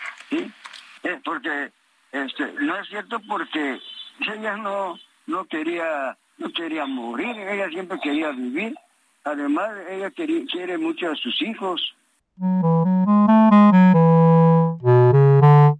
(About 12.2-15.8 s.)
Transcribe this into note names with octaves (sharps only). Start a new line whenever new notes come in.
F#3
E3
F#3
G#3
A3
G#3
F#3
E3
B2
C#3
D3